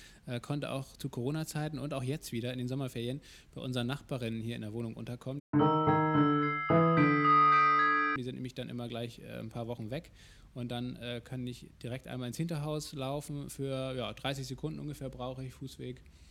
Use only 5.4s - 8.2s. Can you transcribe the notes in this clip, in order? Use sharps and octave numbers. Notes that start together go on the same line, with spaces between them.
D3
D#3 E6
D#3 G#6 C7
D3 E6
G#6 C7
E3 D#6
D3 G6 B6 D7
D#6
G6 B6 D7
G#6